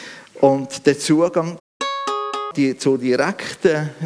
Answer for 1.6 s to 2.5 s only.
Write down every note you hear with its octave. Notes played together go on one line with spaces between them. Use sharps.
C#5
G#4
G#4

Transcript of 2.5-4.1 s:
die, zur, direkten,